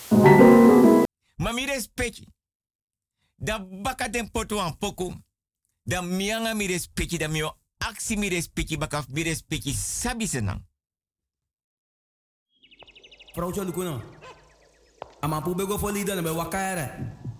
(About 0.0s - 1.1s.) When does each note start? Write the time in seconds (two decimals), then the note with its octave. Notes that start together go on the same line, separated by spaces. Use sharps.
0.11 G#2 B2 G#3
0.23 D2 G3 A5 A#5 B6
0.38 A#3 C4 F#4 A#4 B4
0.68 A#3 B3 G#4
0.84 G#3 E4